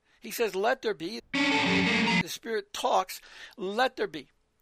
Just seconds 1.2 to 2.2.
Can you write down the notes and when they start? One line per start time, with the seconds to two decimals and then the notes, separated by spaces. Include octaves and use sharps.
1.35 C#4 D4
1.51 C#4 A4
1.66 F#2 G3
1.86 A3 A#3
2.07 F3 A#5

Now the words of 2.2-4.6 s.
The Spirit talks, let there be.